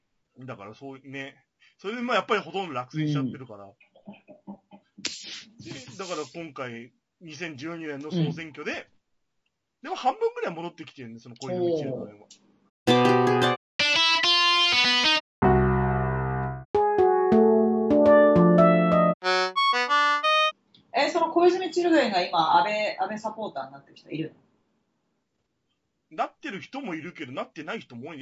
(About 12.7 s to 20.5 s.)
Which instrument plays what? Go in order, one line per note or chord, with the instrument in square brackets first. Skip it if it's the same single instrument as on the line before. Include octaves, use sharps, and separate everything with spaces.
[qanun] B2 B3 C5 D6
F#4 G4
G#4
C5 D5 F#5
[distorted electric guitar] D4
E4
F4
B3
B3
D#4
[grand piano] C2 F#4
[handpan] G#4
F#4
A3
D4
D5
F3
E5
D#5
[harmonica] F#3
C#6
B3
D4
D#5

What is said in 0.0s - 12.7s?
だからそういうね。それでまあやっぱりほとんど落選しちゃってるから。で、だから今回、2012年の総選挙で、でも半分ぐらい戻ってきてるんで、その小泉チルドレンは。